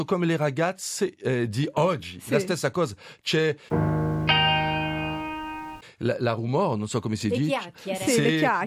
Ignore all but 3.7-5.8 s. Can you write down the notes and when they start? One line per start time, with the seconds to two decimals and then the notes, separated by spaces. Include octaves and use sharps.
3.71 G#1 D#2
4.29 D#4 G5 A#5